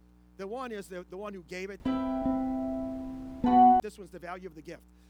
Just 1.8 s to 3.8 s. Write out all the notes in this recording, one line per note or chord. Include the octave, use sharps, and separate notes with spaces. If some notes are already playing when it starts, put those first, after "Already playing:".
C4 E4 B4 E5 G5
C4
B3 F#4 B4 F#5 A5